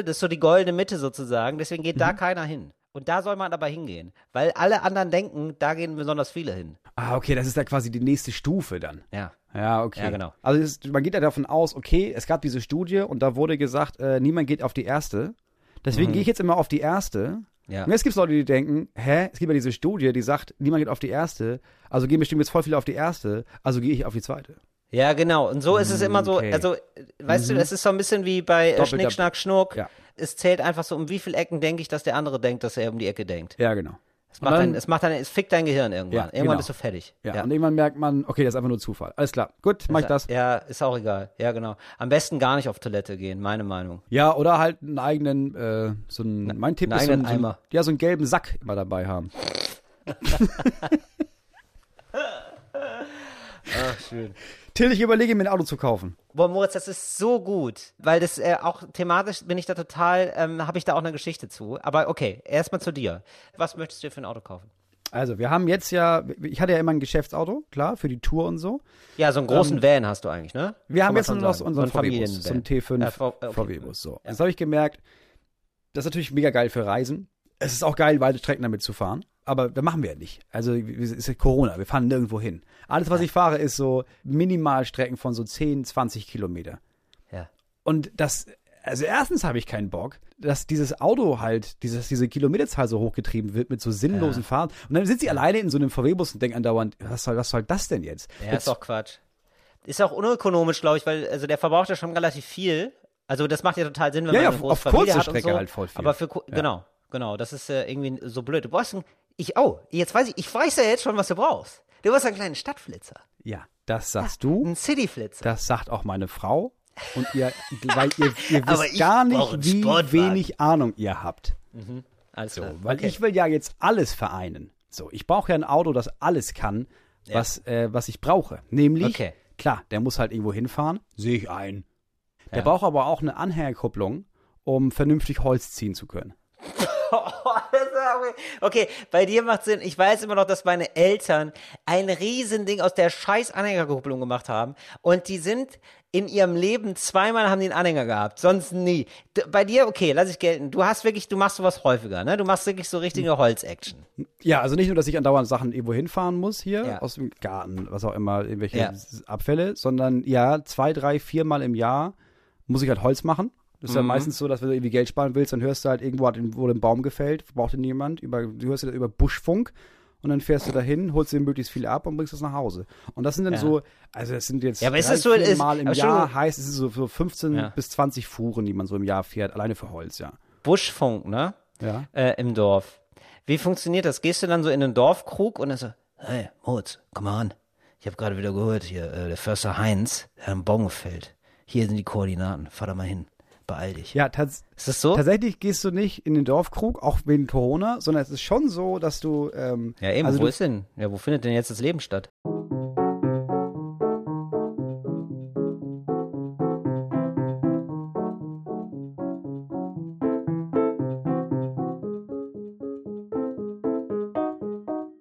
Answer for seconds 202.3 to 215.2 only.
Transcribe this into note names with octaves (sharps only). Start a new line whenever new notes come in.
E3 G#3 D#4 F#4
C3
F#3 C#4 F#4 A4
C3
F#3 C#4 F#4 A4
D#3
A3 D#4 F#4 A4
D#3
A3 D#4 F#4 A4
C3
E3 G#3 C#4 G#4
C3
E3 G#3 C#4 G#4
C#3
E3 C4 F#4 A4
C#3
E3 C4 F#4 A4
C3
E3 C4 E4
C3
E3 C4 E4
D#3
F#3 A3 D#4 F#4
D#3
F#3 A3 D#4 F#4
C#3
F#3 C#4 E4
C#3
F#3 C#4 E4
E3
C4 E4 A4
E3
C4 E4 A4
C3
E3 C4 F#4
C3
E3 C4 F#4
G#3
C#4 G#4
G#3
C#4 G#4
G#3
C4 E4 A4
G#3
C4 E4 A4
G#3
D#4 F#4
G#3
D#4 F#4